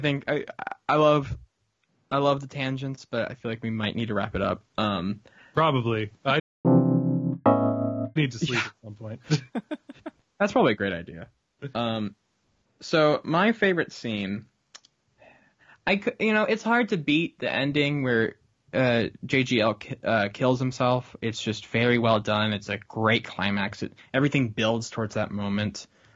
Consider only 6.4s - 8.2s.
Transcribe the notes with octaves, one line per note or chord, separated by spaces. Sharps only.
C3 E3 F3 C4 D4
A2 B3 C#4 D#5 E5